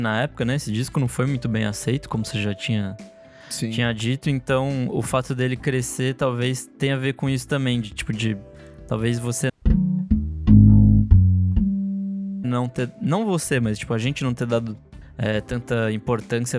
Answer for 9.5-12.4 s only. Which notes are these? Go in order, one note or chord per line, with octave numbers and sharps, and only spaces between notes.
D#3 F#3
D#2
G#1 D3
F#2
G3